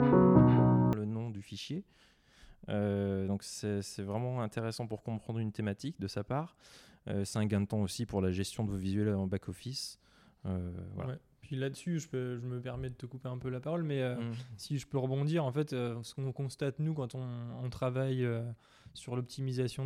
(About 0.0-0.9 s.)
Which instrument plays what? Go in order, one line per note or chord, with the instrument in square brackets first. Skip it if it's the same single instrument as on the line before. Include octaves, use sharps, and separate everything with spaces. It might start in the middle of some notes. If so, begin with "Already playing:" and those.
Already playing: [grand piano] C#3 B3
F#3
B2 D#4
F#3